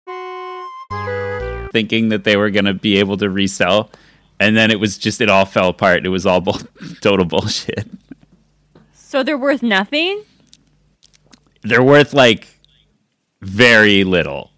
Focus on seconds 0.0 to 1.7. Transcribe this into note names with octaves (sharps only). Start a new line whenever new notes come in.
F#4 C6
G2 G#4 C6
B4
A#1 G4